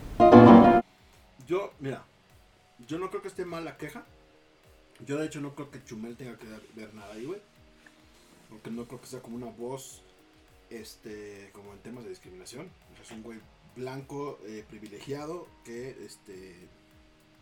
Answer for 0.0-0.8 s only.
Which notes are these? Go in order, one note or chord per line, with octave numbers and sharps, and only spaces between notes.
F4 D#5
A#2 B3 D4 F4 F#4 D5
F#3 G3 A#3 D4 E4 D5
F4